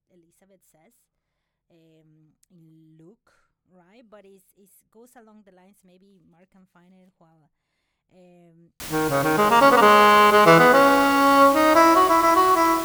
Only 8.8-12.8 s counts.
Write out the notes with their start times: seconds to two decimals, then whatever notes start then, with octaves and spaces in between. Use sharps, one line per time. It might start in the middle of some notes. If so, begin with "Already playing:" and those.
8.90 D#3
9.10 C#3
9.24 D#3
9.37 G#3
9.51 A#3
9.61 C#4
9.72 B3
9.77 A#3
9.82 G#3
10.32 G#3
10.46 E3
10.59 B3
10.73 C#4
11.54 D#4
11.75 E4
11.96 F#4
12.09 E4
12.22 E4
12.36 F#4
12.56 E4